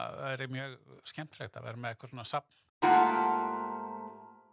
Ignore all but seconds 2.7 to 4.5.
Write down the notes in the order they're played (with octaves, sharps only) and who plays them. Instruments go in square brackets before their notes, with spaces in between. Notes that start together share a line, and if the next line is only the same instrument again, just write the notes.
[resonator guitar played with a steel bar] G#2 A3 A#3 F4 G4 F#5